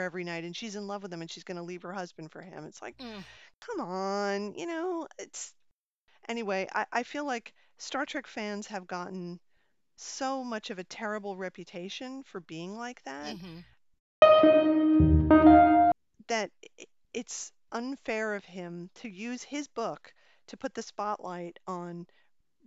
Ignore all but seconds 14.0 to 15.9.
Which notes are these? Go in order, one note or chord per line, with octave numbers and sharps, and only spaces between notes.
D#5
D#4
D#2
D#4
F5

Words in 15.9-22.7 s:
that it's unfair of him to use his book to put the spotlight on